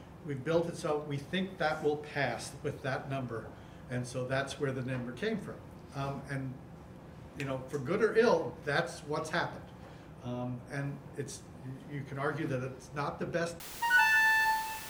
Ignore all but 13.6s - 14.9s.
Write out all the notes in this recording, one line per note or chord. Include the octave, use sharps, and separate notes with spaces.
A#5
F#6
A5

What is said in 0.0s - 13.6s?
we've built it so we think that will pass with that number, and so that's where the number came from. Um, And, you know, for good or ill, that's what's happened. Um, And it's, you- can argue that it's not the best